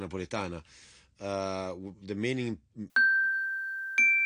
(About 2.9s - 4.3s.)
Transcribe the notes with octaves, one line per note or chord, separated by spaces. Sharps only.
G6
D7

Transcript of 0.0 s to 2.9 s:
napoletana. Uh, the main